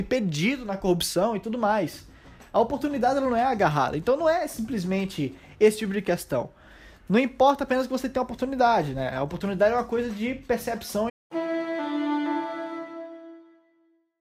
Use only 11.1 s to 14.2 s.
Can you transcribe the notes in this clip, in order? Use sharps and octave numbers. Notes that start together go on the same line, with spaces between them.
E4
D4
E4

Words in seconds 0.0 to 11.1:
e perdido na corrupção e tudo mais. A oportunidade não é agarrada. Então não é simplesmente esse tipo de questão. Não importa apenas que você tenha oportunidade, né? A oportunidade é uma coisa de percepção